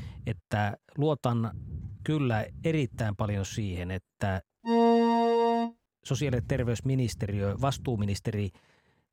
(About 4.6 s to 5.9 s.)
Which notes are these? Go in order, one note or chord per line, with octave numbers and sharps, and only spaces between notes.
A#3 A#5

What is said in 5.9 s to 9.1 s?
sosiaali- ja terveysministeriö, vastuuministeri